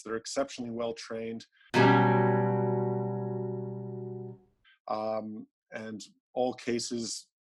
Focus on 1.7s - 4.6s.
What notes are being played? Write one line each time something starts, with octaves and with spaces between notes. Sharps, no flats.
B2 F#3 G3 C#4